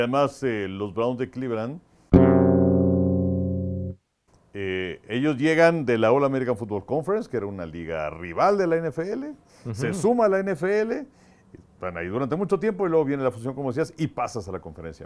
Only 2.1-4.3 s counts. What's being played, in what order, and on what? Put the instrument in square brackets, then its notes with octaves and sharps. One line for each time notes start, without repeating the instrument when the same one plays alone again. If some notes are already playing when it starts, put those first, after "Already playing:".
[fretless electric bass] F#2 C3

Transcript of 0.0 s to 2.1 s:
además eh, los Browns de Cleveland,